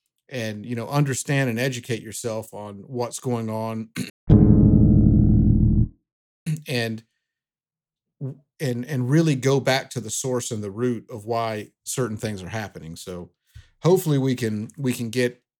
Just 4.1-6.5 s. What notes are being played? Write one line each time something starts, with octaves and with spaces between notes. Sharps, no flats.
D#1 A1 G#2 D3